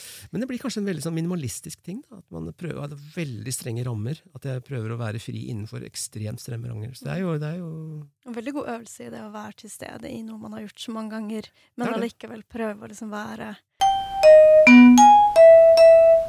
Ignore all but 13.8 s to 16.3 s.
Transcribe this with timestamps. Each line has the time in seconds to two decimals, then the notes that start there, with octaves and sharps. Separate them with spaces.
13.81 G5
14.23 D#5
14.67 B3
14.98 G#5
15.36 E5
15.77 E5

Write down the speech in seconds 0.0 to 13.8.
Men det blir kanskje en veldig sånn minimalistisk ting. Da, at man prøver å ha veldig strenge rammer. At jeg prøver å være fri innenfor ekstremt strenge rammer. Så det er jo, det er jo En veldig god øvelse i det å være til stede i noe man har gjort så mange ganger, men allikevel prøve å liksom være